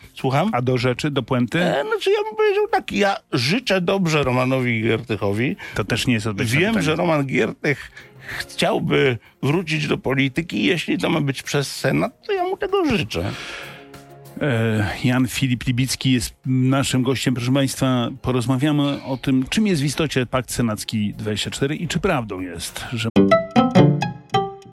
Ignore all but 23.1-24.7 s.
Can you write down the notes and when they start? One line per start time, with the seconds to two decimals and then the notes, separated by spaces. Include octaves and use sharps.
23.16 G2
23.32 E5
23.56 B3 C4
23.75 D3 F3 F#3
24.02 G#5
24.34 G4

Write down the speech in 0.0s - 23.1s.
Słucham? A do rzeczy, do puenty? E, znaczy ja bym powiedział tak, ja życzę dobrze Romanowi Giertychowi. To też nie jest na Wiem, pytanie. że Roman Giertych chciałby wrócić do polityki. Jeśli to ma być przez Senat, to ja mu tego życzę. E, Jan Filip Libicki jest naszym gościem, proszę Państwa. Porozmawiamy o tym, czym jest w istocie Pakt Senacki 24 i czy prawdą jest, że